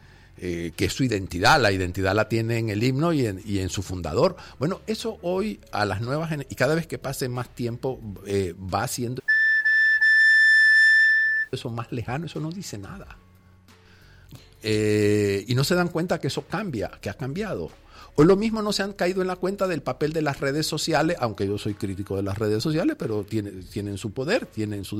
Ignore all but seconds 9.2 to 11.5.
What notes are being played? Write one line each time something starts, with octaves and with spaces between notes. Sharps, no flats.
A6
A6
A6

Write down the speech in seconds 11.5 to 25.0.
eso más lejano, eso no dice nada. y no se dan cuenta que eso cambia, que ha cambiado. O lo mismo no se han caído en la cuenta del papel de las redes sociales, aunque yo soy crítico de las redes sociales, pero tienen, su poder, tienen su